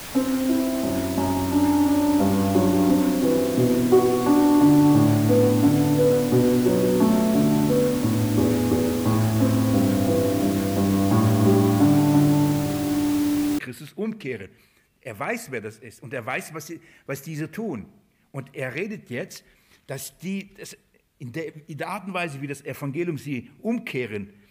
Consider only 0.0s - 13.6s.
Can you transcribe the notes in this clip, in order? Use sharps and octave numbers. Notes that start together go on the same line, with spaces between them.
C4
E4
F#2
F#2
D4
D4
G2
F#3
C4
E3
B2
F#4
D4
D3
A2
B3
D3
B3
B2
F#3
A3
D3
B3
A2
E2
E2
A2
C4
G2
E3
G2
G2
A2
G3
D3
D3